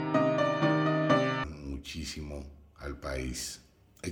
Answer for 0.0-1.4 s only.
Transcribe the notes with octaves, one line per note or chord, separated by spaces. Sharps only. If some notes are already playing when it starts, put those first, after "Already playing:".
Already playing: C3 D#3 A#5
C3 D#5
D5
D#3 D5
D#5
C3 D5